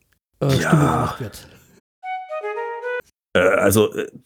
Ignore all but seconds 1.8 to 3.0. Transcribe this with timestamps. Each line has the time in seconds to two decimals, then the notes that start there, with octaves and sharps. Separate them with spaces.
2.03 F#5
2.30 D#5
2.42 G#4
2.56 A#4
2.82 B4